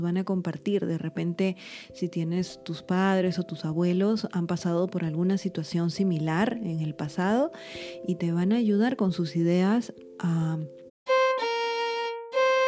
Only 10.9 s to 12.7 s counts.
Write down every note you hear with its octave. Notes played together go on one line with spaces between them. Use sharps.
C5
A#4
C5